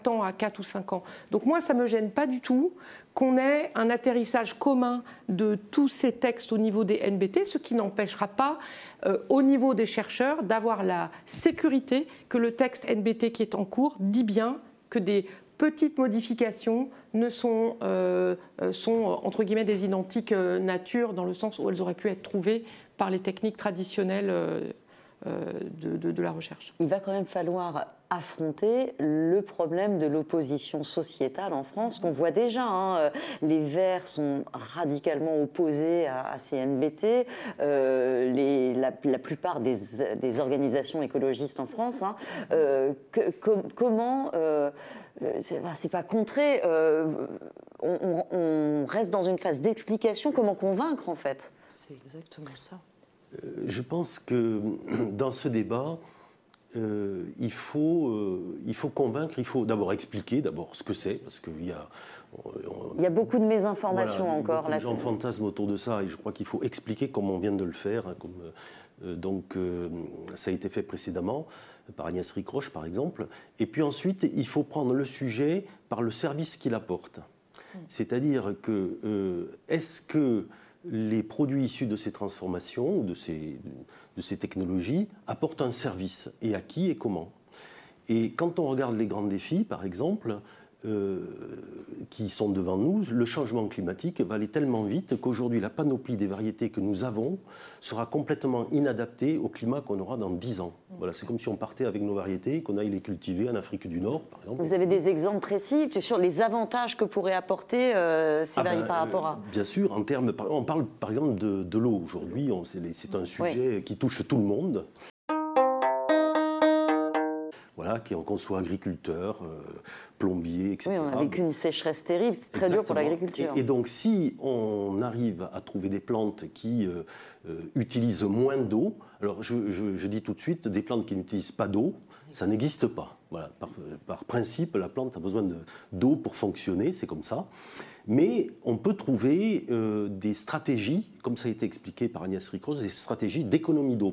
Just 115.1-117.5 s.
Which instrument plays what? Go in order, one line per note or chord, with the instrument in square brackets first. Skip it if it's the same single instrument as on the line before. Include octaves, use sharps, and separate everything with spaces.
[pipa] D#4
C4
C3
D#4
D#4
D#4
D#3
D#3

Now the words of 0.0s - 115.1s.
temps à 4 ou 5 ans. Donc moi, ça ne me gêne pas du tout qu'on ait un atterrissage commun de tous ces textes au niveau des NBT, ce qui n'empêchera pas, euh, au niveau des chercheurs, d'avoir la sécurité que le texte NBT qui est en cours dit bien que des petites modifications ne sont, euh, euh, sont entre guillemets des identiques euh, nature dans le sens où elles auraient pu être trouvées par les techniques traditionnelles de, de, la recherche. Il va quand même falloir affronter le problème de l'opposition sociétale en France, qu'on voit déjà. Hein. Les Verts sont radicalement opposés à, ces NBT. les, la, plupart des, des, organisations écologistes en France. Hein. Que, comment euh, c'est pas contré. Euh, on, reste dans une phase d'explication. Comment convaincre, en fait? C'est exactement ça. Euh, je pense que dans ce débat, il, faut, il faut convaincre, il faut d'abord expliquer d'abord ce que c'est, parce qu'il y a... il y a beaucoup de mésinformations encore. Les gens fantasment autour de ça, et je crois qu'il faut expliquer comme on vient de le faire, hein, comme euh, donc euh, ça a été fait précédemment par Agnès Ricroche par exemple. Et puis ensuite, il faut prendre le sujet par le service qu'il apporte. C'est-à-dire que euh, est-ce que les produits issus de ces transformations ou de ces, de ces technologies apportent un service et à qui et comment. Et quand on regarde les grands défis, par exemple, qui sont devant nous, le changement climatique va aller tellement vite qu'aujourd'hui, la panoplie des variétés que nous avons sera complètement inadaptée au climat qu'on aura dans 10 ans. Voilà, c'est comme si on partait avec nos variétés, qu'on aille les cultiver en Afrique du Nord, par exemple. Vous avez des exemples précis sur les avantages que pourraient apporter euh, ces ah variétés ben, par rapport à euh, Bien sûr, en termes, on parle par exemple de, l'eau aujourd'hui. C'est un sujet qui touche tout le monde